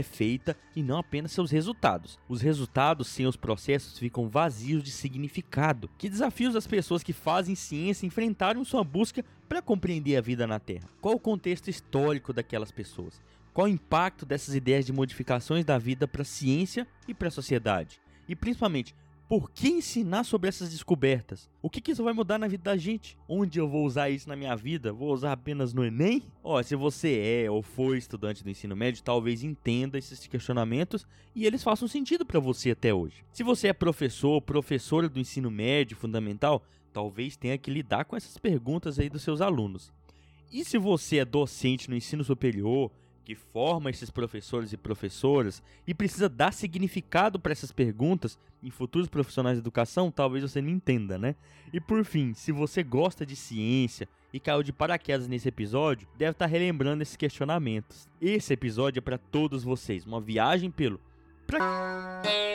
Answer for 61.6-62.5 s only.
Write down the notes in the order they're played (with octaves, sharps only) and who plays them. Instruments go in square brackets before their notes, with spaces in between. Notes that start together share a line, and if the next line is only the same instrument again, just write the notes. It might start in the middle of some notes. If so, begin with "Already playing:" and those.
Already playing: [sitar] F#3 [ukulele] F#4 C#5 B5
[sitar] G#3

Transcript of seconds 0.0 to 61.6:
é feita e não apenas seus resultados. Os resultados sem os processos ficam vazios de significado. Que desafios as pessoas que fazem ciência enfrentaram sua busca para compreender a vida na Terra? Qual o contexto histórico daquelas pessoas? Qual o impacto dessas ideias de modificações da vida para a ciência e para a sociedade? E principalmente, por que ensinar sobre essas descobertas? O que, que, isso vai mudar na vida da gente? Onde eu vou usar isso na minha vida? Vou usar apenas no Enem? Ó, se você é ou foi estudante do ensino médio, talvez entenda esses questionamentos e eles façam sentido para você até hoje. Se você é professor ou professora do ensino médio fundamental, talvez tenha que lidar com essas perguntas aí dos seus alunos. E se você é docente no ensino superior, que forma esses professores e professoras e precisa dar significado para essas perguntas em futuros profissionais de educação, talvez você não entenda, né? E por fim, se você gosta de ciência e caiu de paraquedas nesse episódio, deve estar tá relembrando esses questionamentos. Esse episódio é para todos vocês, uma viagem pelo para